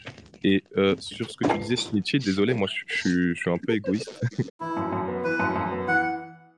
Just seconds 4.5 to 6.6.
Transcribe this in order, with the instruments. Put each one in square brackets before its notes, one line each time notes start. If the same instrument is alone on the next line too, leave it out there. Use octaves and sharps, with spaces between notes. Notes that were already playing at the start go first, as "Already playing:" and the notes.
[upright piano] E3 [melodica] E4
[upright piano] F#2
F#2
B3
[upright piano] E3 [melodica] B4
[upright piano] F#2
F#2
B3
[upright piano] E3 [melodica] F#5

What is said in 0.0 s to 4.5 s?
Et euh, sur ce que tu disais, Snitchy, désolé, moi, je, suis- un peu égoïste.